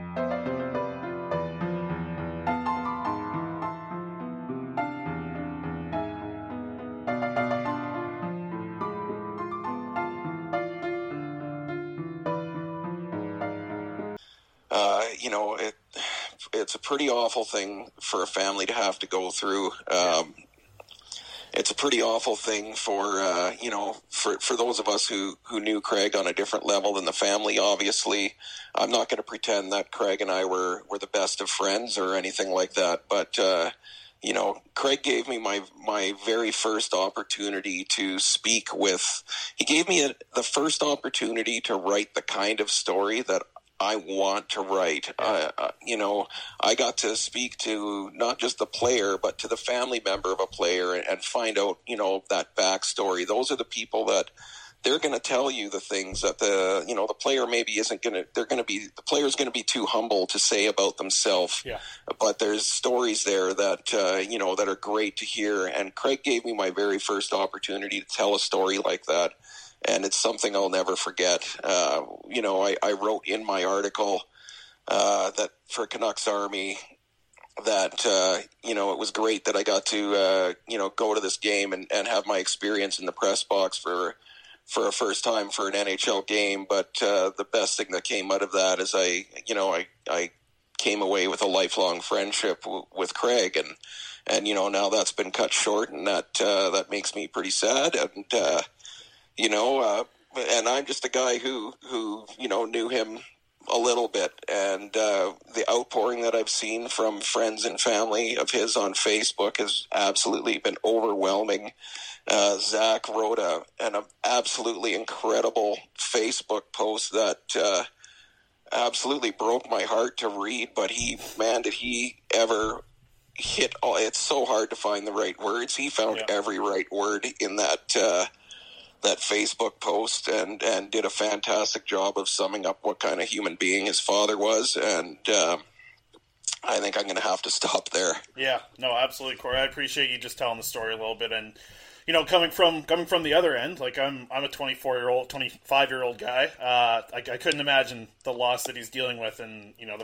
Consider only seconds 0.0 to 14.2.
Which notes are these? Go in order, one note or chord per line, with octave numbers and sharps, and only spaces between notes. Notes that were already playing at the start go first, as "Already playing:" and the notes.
Already playing: F2
B3 C5 E5
D5 F5
C3 C5
C5
C3 B4 D5
F4
E2 B4 D5
F3
E2
E2
B3 F5 A5
A5 C6
B3
B5 D6
G#2 A5 C6
E3
E4 A5 C6
F3
B3
C3
D4 F5 A5
E2
D4
E2
G#2 E5 G#5
G#2
B3
B3
B2 D5 F5
D5 F5
B2 D5 F5
D5 F5
D4 A5 C6
F4
F3
A2
G#3 B5 D6
G#3
F4 C6
D6
B3 A5 C6
F4 F5 A5
E3
F4 D5 F5
F4
D3
D3
F4
E3
E3 B4 D5
E3
F3
G#2
G#2 D5 F5
G#2
G#3